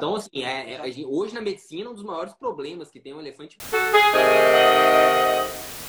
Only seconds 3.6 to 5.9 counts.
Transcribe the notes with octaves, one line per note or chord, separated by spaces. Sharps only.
F#4 A4
G#4
C3 D#3 A3 D#4 G#4
D#5 F#5